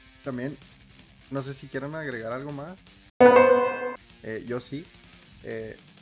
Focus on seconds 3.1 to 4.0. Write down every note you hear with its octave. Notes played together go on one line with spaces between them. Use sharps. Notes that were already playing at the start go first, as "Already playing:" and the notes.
B3
B4
B3
C5